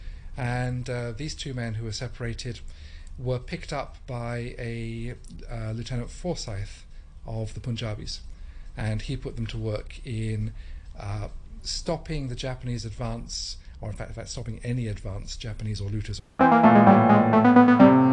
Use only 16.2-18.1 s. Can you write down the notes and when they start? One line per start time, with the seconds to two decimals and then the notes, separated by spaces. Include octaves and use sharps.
16.39 E3 C4
16.52 A#3
16.63 A#2 A3
16.75 G#3
16.86 A2 G3
17.09 G#3
17.33 A3
17.44 B3
17.56 B3
17.68 B3
17.79 C3 G3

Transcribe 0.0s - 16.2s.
And uh, these two men who were separated were picked up by a uh, Lieutenant Forsyth of the Punjabis. And he put them to work in uh, stopping the Japanese advance, or in fact, in fact, stopping any advance, Japanese or looters